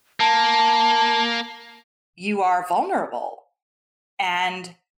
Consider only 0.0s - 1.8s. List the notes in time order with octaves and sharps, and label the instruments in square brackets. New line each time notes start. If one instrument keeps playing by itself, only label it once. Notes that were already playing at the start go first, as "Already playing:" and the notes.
[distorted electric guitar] A#3 [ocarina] A5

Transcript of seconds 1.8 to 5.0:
You are vulnerable. And